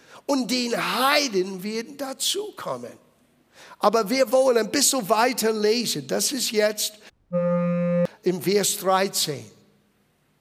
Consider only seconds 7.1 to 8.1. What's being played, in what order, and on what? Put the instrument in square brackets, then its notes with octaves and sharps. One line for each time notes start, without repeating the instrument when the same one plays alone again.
[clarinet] F3